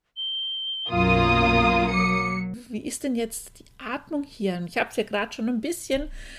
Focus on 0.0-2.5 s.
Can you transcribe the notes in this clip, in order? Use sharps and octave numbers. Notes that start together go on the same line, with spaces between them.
G7
B1 F#2 A#3 F4 F5 D#6
F#3 D6 C#7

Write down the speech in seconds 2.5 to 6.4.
Wie ist denn jetzt die Atmung hier? Ich habe es ja gerade schon ein bisschen